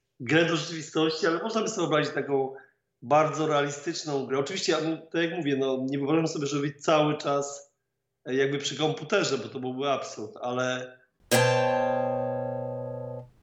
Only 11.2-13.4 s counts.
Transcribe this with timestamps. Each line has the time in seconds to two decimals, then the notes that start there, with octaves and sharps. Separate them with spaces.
11.31 B2 C5 C#5 G5 A5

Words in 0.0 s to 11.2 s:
grę do rzeczywistości, ale można by sobie wyobrazić taką bardzo realistyczną grę. Oczywiście, tak jak mówię, no, nie wyobrażam sobie, żeby być cały czas e, jakby przy komputerze, bo to byłby absurd, ale,